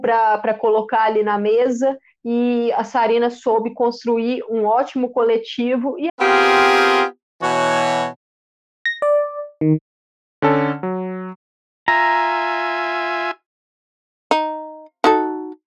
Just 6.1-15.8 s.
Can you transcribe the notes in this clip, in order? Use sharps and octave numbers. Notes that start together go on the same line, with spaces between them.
B3 C4 F4 G4 G#4 A#4
B2 E3 F#4 C#5
A#6
D5
D#3
D3 C#4 A4
F#3
F4 E5 G#5 A#5
D#4
D#4 F#4 A4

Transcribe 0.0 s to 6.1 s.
para colocar ali na mesa, e a Sarina soube construir um ótimo coletivo, e